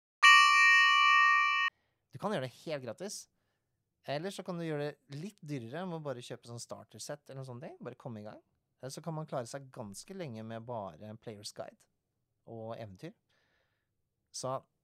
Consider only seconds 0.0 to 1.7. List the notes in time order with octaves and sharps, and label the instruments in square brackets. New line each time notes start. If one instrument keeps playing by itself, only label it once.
[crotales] C#6 D6 A#6 D7 E7 F#7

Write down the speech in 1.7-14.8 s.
du kan gjøre det helt gratis. Eller så kan du gjøre det litt dyrere med å bare kjøpe sånn starter-sett eller noe sånt. Bare komme i gang. Eller så kan man klare seg ganske lenge med bare Players Guide og eventyr. Så